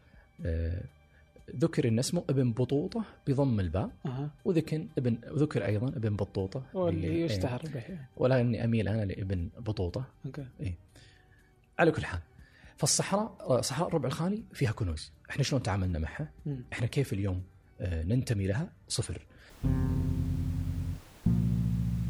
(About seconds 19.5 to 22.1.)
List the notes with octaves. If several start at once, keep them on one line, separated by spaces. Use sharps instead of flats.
F#1 E2 C3
C2 A#2 F3 A#3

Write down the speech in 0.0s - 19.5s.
آه، ذكر إن اسمه ابن بطوطة بضم الباء أها. وذكر ابن وذكر أيضا ابن بطوطة هو اللي إيه. يشتهر به. ولا أني أميل أنا لابن بطوطة. أوكي. على كل حال فالصحراء صحراء الربع الخالي فيها كنوز. إحنا شلون تعاملنا معها. إحنا كيف اليوم ننتمي لها صفر.